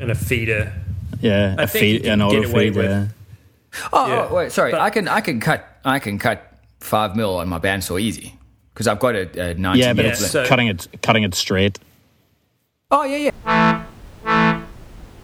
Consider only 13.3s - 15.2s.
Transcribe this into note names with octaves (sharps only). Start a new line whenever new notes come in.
E3 A3
E3 A3